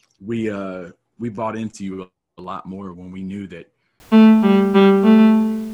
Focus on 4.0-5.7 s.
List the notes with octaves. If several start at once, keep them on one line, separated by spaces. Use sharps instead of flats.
A3
G3
G3
A3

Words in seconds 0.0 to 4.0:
we uh, we bought into you a lot more when we knew that